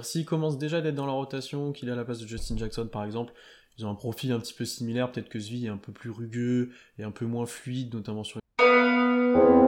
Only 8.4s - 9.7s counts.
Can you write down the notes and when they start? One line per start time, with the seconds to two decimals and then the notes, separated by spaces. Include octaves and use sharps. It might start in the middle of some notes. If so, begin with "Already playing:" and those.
8.59 B3 F5
9.34 E2 C4